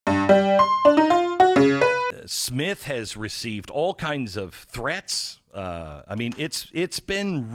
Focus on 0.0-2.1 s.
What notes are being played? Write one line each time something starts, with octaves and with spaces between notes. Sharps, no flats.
G2
G3
C6
D4
D#4
F4
F#4
C#3
B4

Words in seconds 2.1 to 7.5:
Smith has received all kinds of threats. Uh, I mean, it's it's been